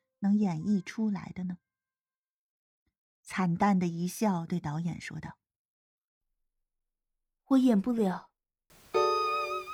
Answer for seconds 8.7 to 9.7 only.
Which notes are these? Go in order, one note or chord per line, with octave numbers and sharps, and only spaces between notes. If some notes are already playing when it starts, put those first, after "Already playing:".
F#4 G#4 A4 D5 D#6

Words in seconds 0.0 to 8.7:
能演绎出来的呢？惨淡的一笑，对导演说道：“我演不了，